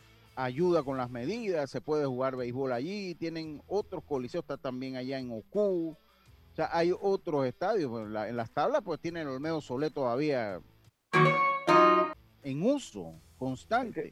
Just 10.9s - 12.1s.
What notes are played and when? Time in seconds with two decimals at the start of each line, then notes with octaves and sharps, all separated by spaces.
11.13 D#3 F#3 A#3 C#6
11.25 C#5
11.67 F#2 D#4 F4 D#5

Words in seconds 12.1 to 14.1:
en uso constante.